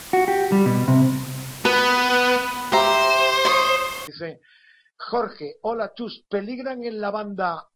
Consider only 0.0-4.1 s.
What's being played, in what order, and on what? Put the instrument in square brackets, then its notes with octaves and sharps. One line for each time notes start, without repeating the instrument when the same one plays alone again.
[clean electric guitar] F#4
G4
G3
B2
C3
[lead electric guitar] B3 [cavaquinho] B4
[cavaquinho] G4 E5 A#5 [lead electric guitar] C5
[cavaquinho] C#5 C6 D#6